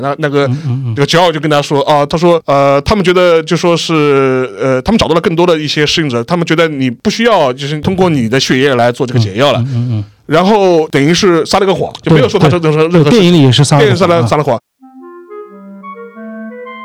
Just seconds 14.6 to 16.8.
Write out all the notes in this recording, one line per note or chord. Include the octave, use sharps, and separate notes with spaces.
C4
F4
G#4
G3
C#6
A#4
A3
B4
C6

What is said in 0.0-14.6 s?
那那个那个吉奥就跟她说啊，他说呃，他们觉得就说是呃，他们找到了更多的一些适应者，他们觉得你不需要就是通过你的血液来做这个解药了。嗯嗯。然后等于是撒了个谎，就没有说他这这任何电影里也是撒电影撒了撒了谎。